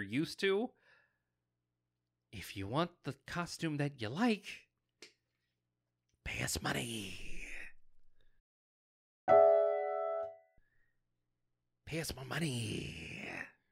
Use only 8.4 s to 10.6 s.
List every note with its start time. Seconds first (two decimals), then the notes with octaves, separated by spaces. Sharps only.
9.28 G#4 D5 E5 F#5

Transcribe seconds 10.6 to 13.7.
Pay us more money.